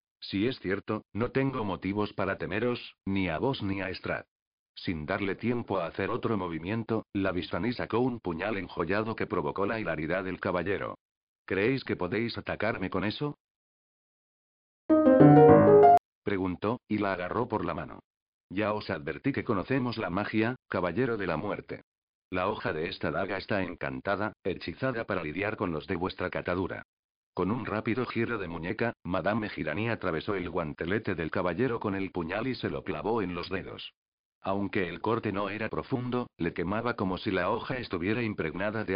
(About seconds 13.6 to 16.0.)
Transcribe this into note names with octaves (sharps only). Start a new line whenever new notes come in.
D#4
C4
D3
A#4
G#1
G#4
F5